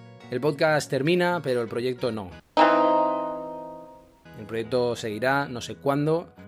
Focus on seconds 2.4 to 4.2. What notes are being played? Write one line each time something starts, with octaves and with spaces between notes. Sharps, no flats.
E3 C4 D#4